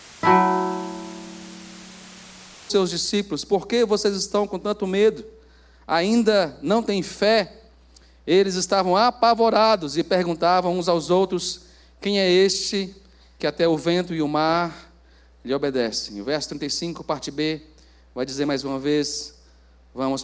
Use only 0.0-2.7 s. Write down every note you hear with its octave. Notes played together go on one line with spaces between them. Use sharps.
F#3 A3 E4